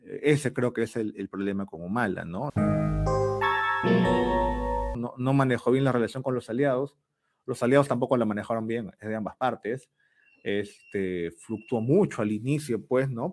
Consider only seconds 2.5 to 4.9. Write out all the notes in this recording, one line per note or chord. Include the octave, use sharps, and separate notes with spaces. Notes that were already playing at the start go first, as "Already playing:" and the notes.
G#1 G#2 D#3 D#5
G4 C5
A5 A#5 C#6 E6 G#6 A6
B2 F3 F#3 G#3 A#3 F4
G#1 B3 C#5 A5 A#5